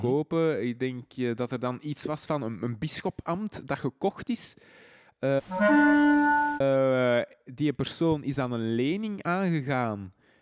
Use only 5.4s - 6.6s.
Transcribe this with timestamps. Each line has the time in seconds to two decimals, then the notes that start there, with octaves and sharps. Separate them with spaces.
5.50 F#3
5.59 G#3
5.68 D4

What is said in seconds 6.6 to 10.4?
Die persoon is dan een lening aangegaan